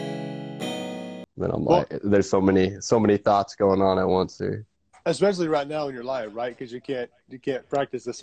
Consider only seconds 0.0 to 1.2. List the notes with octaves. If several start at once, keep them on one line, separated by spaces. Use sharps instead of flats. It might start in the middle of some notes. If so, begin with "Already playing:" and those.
Already playing: C#2 C#3 E3
A2 F#3 B3 D#4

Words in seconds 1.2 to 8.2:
then I'm Well- like, there's so many, so many thoughts going on at once here. especially right now in your life, right? Because you can't you can't practice this